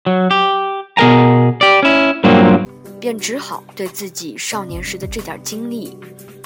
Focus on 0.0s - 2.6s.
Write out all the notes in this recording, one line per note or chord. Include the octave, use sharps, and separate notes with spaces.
F#3
G4
B2 G#4 A#4 G#5 A#5
G4 D5
C#4 E4
G2 A#2 F#3 A#3 C4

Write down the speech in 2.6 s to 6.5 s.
便只好对自己少年时的这点经历，